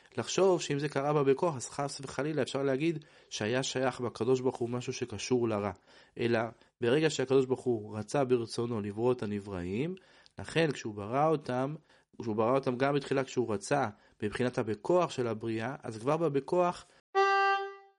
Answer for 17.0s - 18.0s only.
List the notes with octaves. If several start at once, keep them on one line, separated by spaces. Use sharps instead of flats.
G4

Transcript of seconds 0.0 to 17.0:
לחשוב שאם זה קרה בה בכוח אז חס וחלילה אפשר להגיד שהיה שייך בקדוש ברוך הוא משהו שקשור לרע. אלא ברגע שהקדוש ברוך הוא רצה ברצונו לברוא את הנבראים, לכן כשהוא ברא אותם, כשהוא ברא אותם גם בתחילה כשהוא רצה מבחינת הבכוח של הבריאה, אז כבר בבכוח